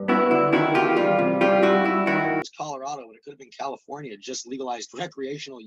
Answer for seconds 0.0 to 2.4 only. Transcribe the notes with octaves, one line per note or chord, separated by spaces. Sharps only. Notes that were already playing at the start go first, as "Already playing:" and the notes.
Already playing: G2
B3 E4 F#4
D3 E4
D#3 E4 F#4
E2 F4 G4
G3 F4
C3
G3 F4 G4
G2 E4 F#4
G2 E4
D#3 E4 F#4